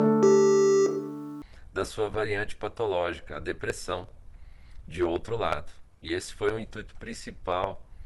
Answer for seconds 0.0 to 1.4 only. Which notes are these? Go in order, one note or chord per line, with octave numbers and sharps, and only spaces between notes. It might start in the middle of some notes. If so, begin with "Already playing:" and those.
Already playing: D3 A3 D4 A4
G4